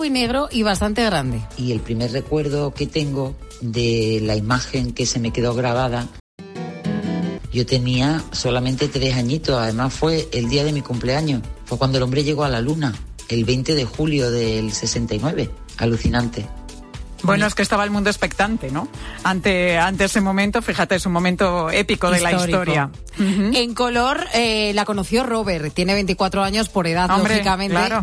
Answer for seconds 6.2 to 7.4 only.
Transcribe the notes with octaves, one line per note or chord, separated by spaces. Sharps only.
G3
E3 A#3 F#4
D5
E2 B2 D3 E3 G#3 A3
F3 A#3 B3 D4 E4
G3 C4 E4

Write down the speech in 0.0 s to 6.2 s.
y negro y bastante grande. Y el primer recuerdo que tengo de la imagen que se me quedó grabada,